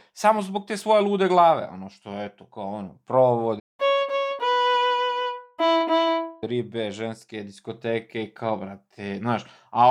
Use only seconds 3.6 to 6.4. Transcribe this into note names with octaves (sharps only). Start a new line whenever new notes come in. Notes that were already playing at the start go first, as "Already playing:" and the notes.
C#5
C#5
B4
E4
E4